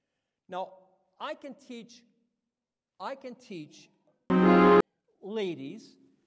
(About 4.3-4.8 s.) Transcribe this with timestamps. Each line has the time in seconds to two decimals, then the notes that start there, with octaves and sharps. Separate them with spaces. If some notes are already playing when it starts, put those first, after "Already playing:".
Already playing: F#3 C4 D#4
4.43 F4 G#4